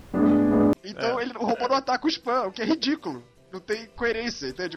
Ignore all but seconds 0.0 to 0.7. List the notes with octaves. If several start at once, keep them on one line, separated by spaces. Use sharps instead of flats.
A2 G#3 B3 D4 G#4
A2 G#3 B3 D4 G#4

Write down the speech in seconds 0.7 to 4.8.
Então é. ele, o robô não ataca o Spam, o que é ridículo não tem coerência, entende,